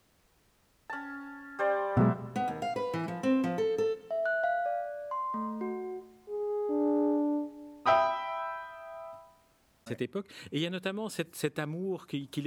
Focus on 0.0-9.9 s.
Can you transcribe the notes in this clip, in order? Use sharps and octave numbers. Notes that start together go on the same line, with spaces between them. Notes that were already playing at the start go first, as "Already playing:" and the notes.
C#4 A5
G3 C5 D5
B2 F#3 G#3 F#4 E5
B3
D#2
F5
B4
E3
F3
C4
F3
A4
A4
E5
F#6
F5
D5
C6
A3
F#4
G#4
D4
E5 G5 B5 D#6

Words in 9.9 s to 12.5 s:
cette époque. Et il y a notamment cet amour qu'il